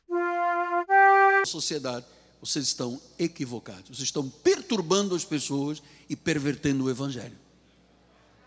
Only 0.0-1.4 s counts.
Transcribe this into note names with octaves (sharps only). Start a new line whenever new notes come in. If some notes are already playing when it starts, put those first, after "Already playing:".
F4
G4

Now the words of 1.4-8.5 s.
sociedade, vocês estão equivocados, vocês estão perturbando as pessoas e pervertendo o Evangelho.